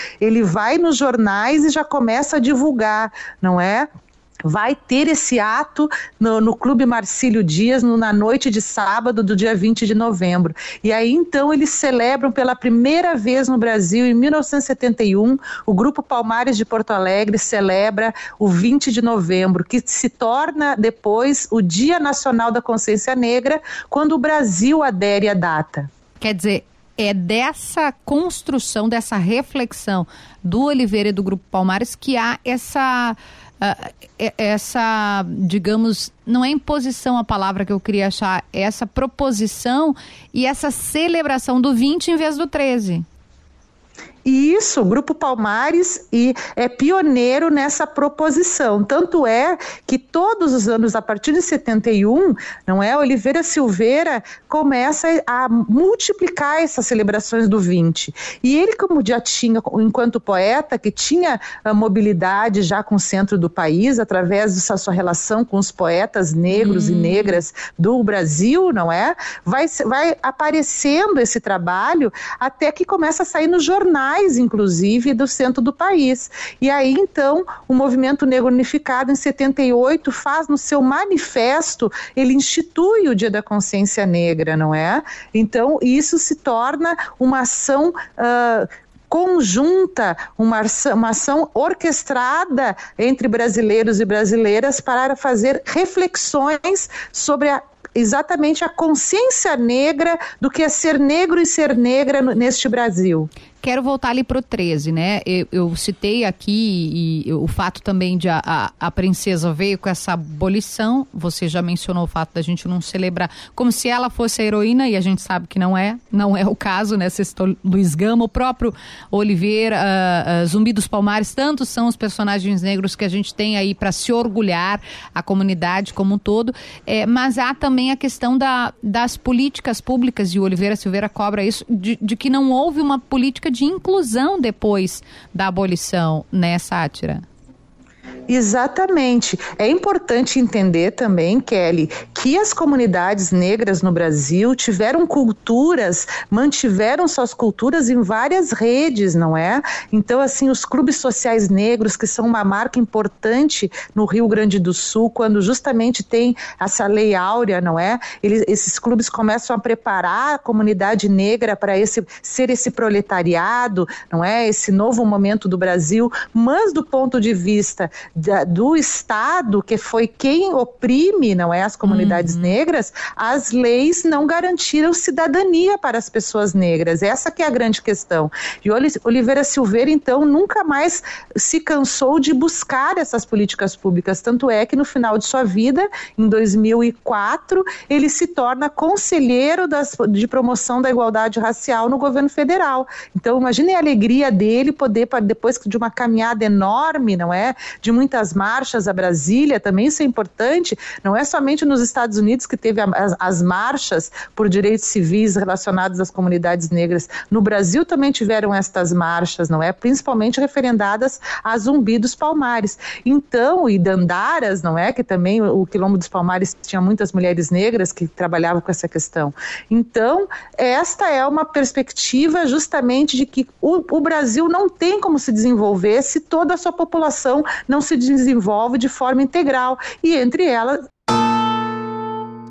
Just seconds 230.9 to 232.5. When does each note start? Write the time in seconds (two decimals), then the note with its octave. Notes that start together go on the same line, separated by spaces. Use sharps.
231.08 A#2 D#4 A4